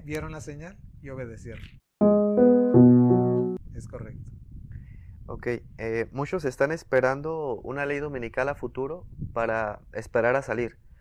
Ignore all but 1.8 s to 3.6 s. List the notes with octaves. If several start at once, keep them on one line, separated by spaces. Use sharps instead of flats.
G#3
B3
B2
F#3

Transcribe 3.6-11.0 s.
Es correcto. Ok, eh, muchos están esperando una ley dominical a futuro para esperar a salir,